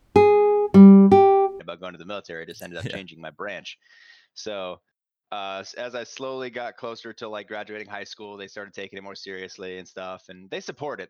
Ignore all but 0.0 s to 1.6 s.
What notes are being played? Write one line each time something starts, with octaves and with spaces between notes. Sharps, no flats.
G#4
G3
G4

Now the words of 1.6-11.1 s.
about going to the military. I just ended up Yeah. changing my branch. So uh, as I slowly got closer to like graduating high school, they started taking it more seriously and stuff. And they support it.